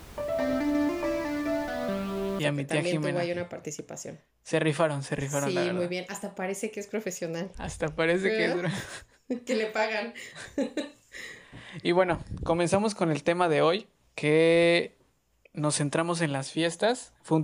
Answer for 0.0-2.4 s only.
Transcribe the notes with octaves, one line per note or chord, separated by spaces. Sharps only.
D5
E5
C4 D5
E5
D4
D4
F4
E4 D5
D4
D4 E5
B3
G3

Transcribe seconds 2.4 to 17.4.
Y a que mi tía también Jimena. tuvo ahí una participación. Se rifaron, se rifaron. Sí, la muy bien. Hasta parece que es profesional. Hasta parece que es... Que le pagan. Y bueno, comenzamos con el tema de hoy, que nos centramos en las fiestas. Fue un